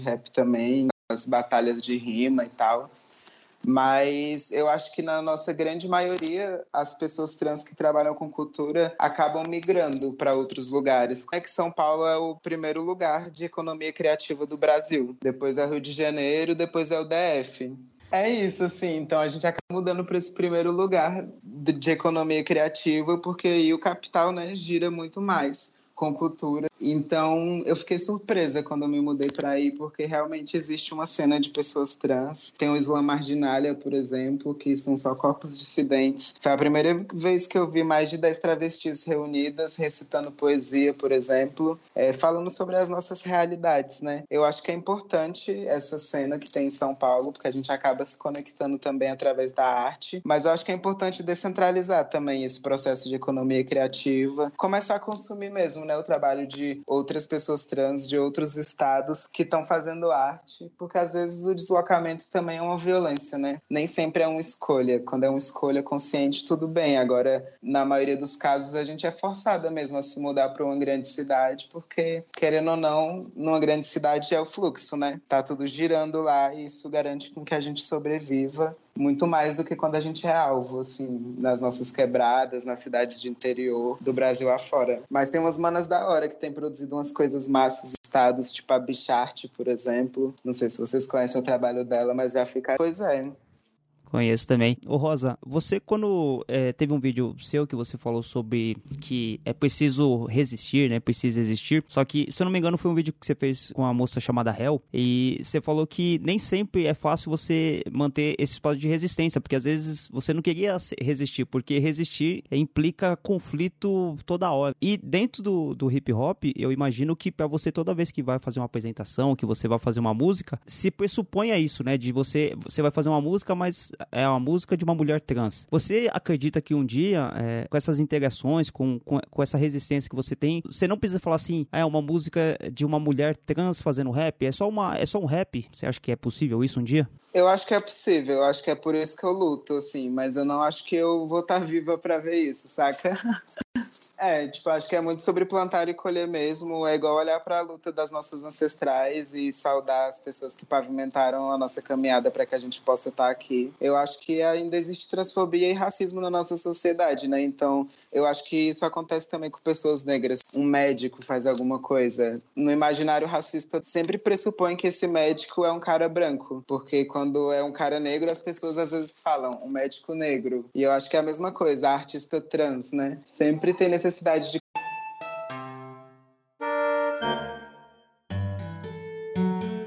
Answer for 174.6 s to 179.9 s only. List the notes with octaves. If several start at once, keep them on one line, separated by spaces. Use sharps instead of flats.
A5
E5
C3
D4 A#4
D2 A#3 G6
G2
E3
A4
F#3
A3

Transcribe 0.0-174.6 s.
rap também, as batalhas de rima e tal. Mas eu acho que na nossa grande maioria, as pessoas trans que trabalham com cultura acabam migrando para outros lugares. É que São Paulo é o primeiro lugar de economia criativa do Brasil. Depois é Rio de Janeiro, depois é o DF. É isso, assim. Então a gente acaba mudando para esse primeiro lugar de economia criativa, porque aí o capital né, gira muito mais com cultura. Então eu fiquei surpresa quando eu me mudei para aí, porque realmente existe uma cena de pessoas trans. Tem o Islã Marginalia, por exemplo, que são só corpos dissidentes. Foi a primeira vez que eu vi mais de 10 travestis reunidas recitando poesia, por exemplo, é, falando sobre as nossas realidades, né? Eu acho que é importante essa cena que tem em São Paulo, porque a gente acaba se conectando também através da arte, mas eu acho que é importante descentralizar também esse processo de economia criativa, começar a consumir mesmo, né, o trabalho de outras pessoas trans de outros estados que estão fazendo arte, porque às vezes o deslocamento também é uma violência, né? Nem sempre é uma escolha. Quando é uma escolha consciente, tudo bem. Agora, na maioria dos casos, a gente é forçada mesmo a se mudar para uma grande cidade, porque, querendo ou não, numa grande cidade é o fluxo, né? Tá tudo girando lá e isso garante com que a gente sobreviva muito mais do que quando a gente é alvo, assim, nas nossas quebradas, nas cidades de interior do Brasil afora. Mas tem umas manas da hora que tem produzido umas coisas massas, estados, tipo a Bicharte, por exemplo. Não sei se vocês conhecem o trabalho dela, mas já fica. Pois é. Conheço também. Ô Rosa, você quando é, teve um vídeo seu que você falou sobre que é preciso resistir, né? Precisa existir. Só que, se eu não me engano, foi um vídeo que você fez com uma moça chamada Hel. E você falou que nem sempre é fácil você manter esse espaço de resistência, porque às vezes você não queria resistir, porque resistir implica conflito toda hora. E dentro do, do hip hop, eu imagino que pra você toda vez que vai fazer uma apresentação, que você vai fazer uma música, se pressupõe a isso, né? De você, você vai fazer uma música, mas é uma música de uma mulher trans. Você acredita que um dia, é, com essas interações, com, com, com essa resistência que você tem, você não precisa falar assim, ah, é uma música de uma mulher trans fazendo rap? É só, uma, é só um rap? Você acha que é possível isso um dia? Eu acho que é possível, eu acho que é por isso que eu luto, assim, mas eu não acho que eu vou estar tá viva para ver isso, saca? É, tipo, acho que é muito sobre plantar e colher mesmo. É igual olhar para a luta das nossas ancestrais e saudar as pessoas que pavimentaram a nossa caminhada para que a gente possa estar tá aqui. Eu acho que ainda existe transfobia e racismo na nossa sociedade, né? Então, eu acho que isso acontece também com pessoas negras. Um médico faz alguma coisa. No imaginário racista, sempre pressupõe que esse médico é um cara branco, porque quando é um cara negro, as pessoas às vezes falam um médico negro. E eu acho que é a mesma coisa, a artista trans, né? Sempre tem necessidade de